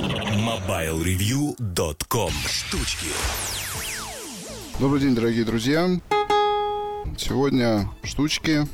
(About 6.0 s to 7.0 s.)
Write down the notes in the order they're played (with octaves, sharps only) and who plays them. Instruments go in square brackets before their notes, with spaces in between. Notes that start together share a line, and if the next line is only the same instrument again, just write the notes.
[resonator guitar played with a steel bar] G#4
G#4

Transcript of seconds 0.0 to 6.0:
MobileReview.com Штучки Добрый день, дорогие друзья.